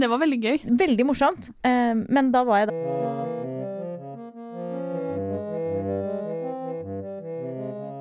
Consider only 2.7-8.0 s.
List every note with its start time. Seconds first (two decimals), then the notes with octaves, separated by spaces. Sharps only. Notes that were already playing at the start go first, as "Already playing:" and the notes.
Already playing: E3
2.80 C#3
2.99 A#3
3.18 E3
3.37 C3
3.56 G3
3.75 F3
3.94 C#3
4.13 A#3
4.33 A#3
4.52 F3
4.71 C#4
4.89 E3
5.08 G2
5.28 G#3
5.46 E3
5.65 G2
5.85 G3
6.03 G#3
6.22 E3
6.42 C4
6.61 E3
6.79 G2
6.99 G3
7.18 E3
7.37 C3
7.55 G#3
7.75 C#3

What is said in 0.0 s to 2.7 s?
det var veldig gøy. Veldig morsomt. Eh, men da var jeg